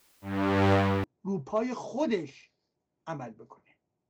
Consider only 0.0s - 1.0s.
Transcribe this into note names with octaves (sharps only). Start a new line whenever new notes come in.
G2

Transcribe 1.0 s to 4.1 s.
روپای خودش عمل بکنه.